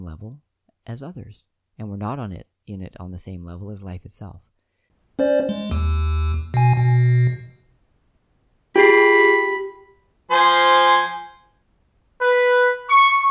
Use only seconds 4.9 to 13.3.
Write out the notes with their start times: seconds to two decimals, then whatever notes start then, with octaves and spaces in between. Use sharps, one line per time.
5.19 C#4 C5 D5
5.49 G#3
5.71 D#2
6.54 B2 G#5
6.77 B2
8.76 F4 G4 G#4 B5 C7
10.31 F3 C5 G#5
12.21 B4
12.88 C#6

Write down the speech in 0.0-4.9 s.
level as others. And we're not on it in it on the same level as life itself.